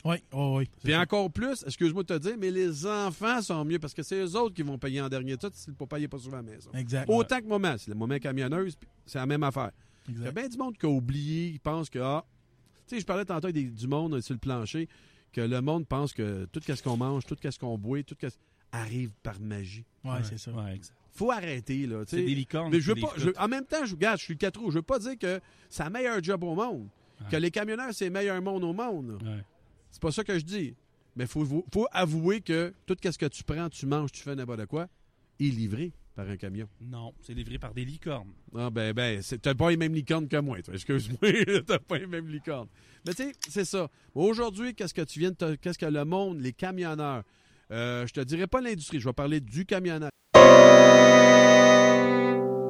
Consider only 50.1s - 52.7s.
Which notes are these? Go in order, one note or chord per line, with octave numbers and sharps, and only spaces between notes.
C3 G3 B3 F4 C#5 D#5 C6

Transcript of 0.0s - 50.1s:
Oui, oh, oui. C'est Puis ça. encore plus, excuse-moi de te dire, mais les enfants sont mieux parce que c'est eux autres qui vont payer en dernier tout si le papa n'est pas souvent à la maison. Exact. Autant que maman. Si la maman est camionneuse, c'est la même affaire. Il y a bien du monde qui a oublié, qui pense que, ah, tu sais, je parlais tantôt des- du monde sur le plancher, que le monde pense que tout ce qu'on mange, tout ce qu'on boit, tout ce arrive par magie. Ouais, c'est ça. Ouais, exact. Faut arrêter, là. C'est des licornes Mais je veux qui pas, les je- en même temps, je regarde, je suis le 4 roues. Je veux pas dire que c'est le meilleur job au monde. Que les camionneurs, c'est le meilleur monde au monde. C'est pas ça que je dis. Mais faut, faut avouer que tout ce que tu prends, tu manges, tu fais n'importe quoi, est livré par un camion. Non, c'est livré par des licornes. Ah ben ben, c'est- t'as pas les mêmes licornes que moi. Excuse-moi, t'as pas les mêmes licornes. Mais tu sais, c'est ça. Aujourd'hui, qu'est-ce que tu viens de te- qu'est-ce que le monde, les camionneurs, euh, je te dirais pas l'industrie, je vais parler du camionneur.